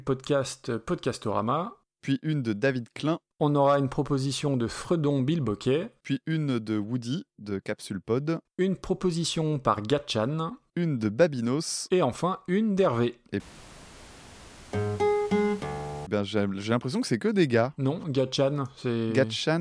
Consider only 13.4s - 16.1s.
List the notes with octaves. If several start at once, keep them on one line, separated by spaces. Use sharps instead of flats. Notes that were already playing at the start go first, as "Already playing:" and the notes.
G#2
G#4
G#3
D2